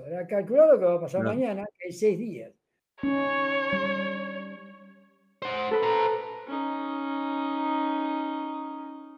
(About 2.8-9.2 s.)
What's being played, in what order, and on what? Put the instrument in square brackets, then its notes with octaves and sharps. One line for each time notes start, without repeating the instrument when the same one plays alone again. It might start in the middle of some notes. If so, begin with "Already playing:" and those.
[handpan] C#4 D#4 [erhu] C#5
[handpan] G3
[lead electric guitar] C5 F#5
[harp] A4 B4 B5
[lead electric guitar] C5 A#5
[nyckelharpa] C#4 D#4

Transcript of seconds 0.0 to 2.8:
Era calculado que va a pasar mañana, que hay seis días.